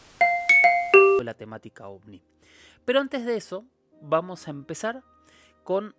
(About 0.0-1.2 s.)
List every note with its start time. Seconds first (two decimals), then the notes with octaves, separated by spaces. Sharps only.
0.21 F5
0.49 C#7
0.64 F5
0.94 G4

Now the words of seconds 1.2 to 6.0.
de la temática ovni. Pero antes de eso, vamos a empezar con